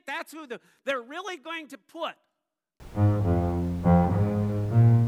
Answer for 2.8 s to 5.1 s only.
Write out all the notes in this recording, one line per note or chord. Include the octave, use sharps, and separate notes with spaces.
G#2
F2
F2
G#2
A#2